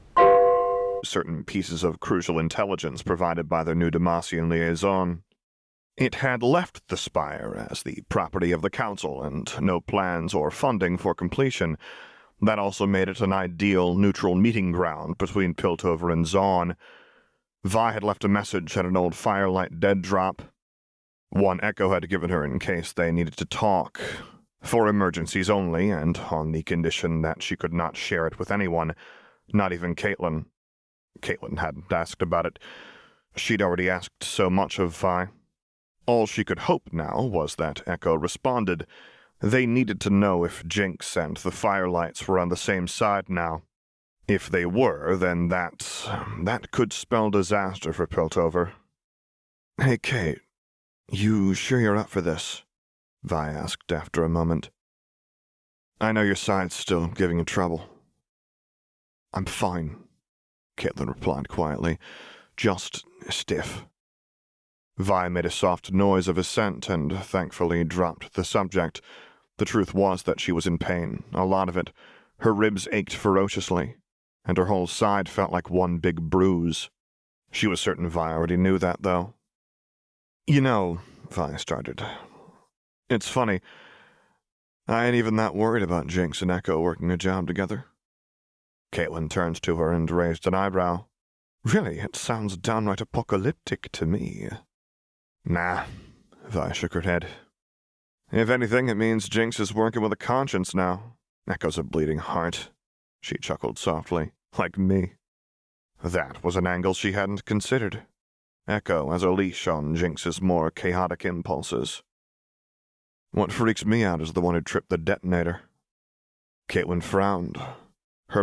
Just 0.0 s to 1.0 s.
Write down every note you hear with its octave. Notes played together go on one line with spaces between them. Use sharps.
G4 B4 F5 C6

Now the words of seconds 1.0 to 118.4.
certain pieces of crucial intelligence provided by their new Demacian liaison. It had left the spire as the property of the council and no plans or funding for completion. That also made it an ideal neutral meeting ground between Piltover and Zaun. Vi had left a message at an old firelight dead drop. One Ekko had given her in case they needed to talk, for emergencies only, and on the condition that she could not share it with anyone, not even Caitlin. Caitlin hadn't asked about it. She'd already asked so much of Vi. All she could hope now was that Ekko responded. They needed to know if Jinx and the Firelights were on the same side now. If they were, then that. that could spell disaster for Piltover. Hey, Kate. You sure you're up for this? Vi asked after a moment. I know your side's still giving you trouble. I'm fine, Caitlin replied quietly, just stiff. Vi made a soft noise of assent and thankfully dropped the subject. The truth was that she was in pain, a lot of it. Her ribs ached ferociously, and her whole side felt like one big bruise. She was certain Vi already knew that, though. You know, Vi started, it's funny. I ain't even that worried about Jinx and Ekko working a job together. Caitlin turned to her and raised an eyebrow. Really, it sounds downright apocalyptic to me. Nah, Vi shook her head. If anything, it means Jinx is working with a conscience now. Ekko's a bleeding heart. She chuckled softly, like me. That was an angle she hadn't considered. Ekko as a leash on Jinx's more chaotic impulses. What freaks me out is the one who tripped the detonator. Caitlin frowned, her